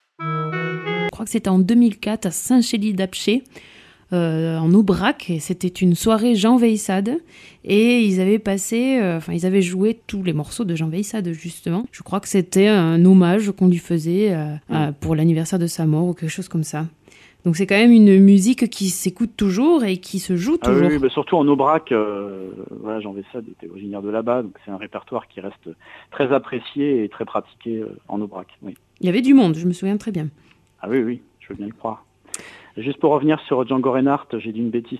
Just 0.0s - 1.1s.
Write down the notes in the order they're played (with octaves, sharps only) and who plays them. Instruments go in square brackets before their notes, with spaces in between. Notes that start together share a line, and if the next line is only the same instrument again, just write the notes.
[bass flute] D#3 [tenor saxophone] E4
[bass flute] E3 [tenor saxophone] F#4
[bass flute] F3 [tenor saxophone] G#4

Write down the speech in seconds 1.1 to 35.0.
crois que c'était en 2004 à Saint-Chély-d'Apché, euh, en Aubrac. Et c'était une soirée Jean Veissade. Et ils avaient passé, euh, enfin ils avaient joué tous les morceaux de Jean Veissade justement. Je crois que c'était un hommage qu'on lui faisait euh, à- pour l'anniversaire de sa mort ou quelque chose comme ça. Donc c'est quand même une musique qui s'écoute toujours et qui se joue Ah oui, toujours. oui, bah, surtout en Aubrac, euh, voilà, Jean Vessade était originaire de là-bas, donc c'est un répertoire qui reste très apprécié et très pratiqué euh, en Aubrac. Oui. Il y avait du monde, je me souviens très bien. Ah oui, oui, je veux bien le croire. Juste pour revenir sur Django Reinhardt, j'ai dit une bêtise